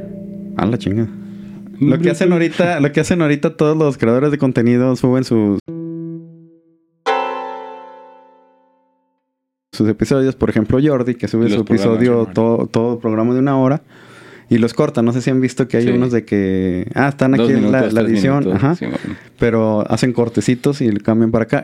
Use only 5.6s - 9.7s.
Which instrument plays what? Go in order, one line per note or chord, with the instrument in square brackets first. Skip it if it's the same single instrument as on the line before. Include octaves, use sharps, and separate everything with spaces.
[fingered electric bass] E3
[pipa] F#3 C4 A4 B4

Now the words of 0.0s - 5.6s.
a la chingada. Lo que hacen ahorita, lo que hacen ahorita todos los creadores de contenido suben su-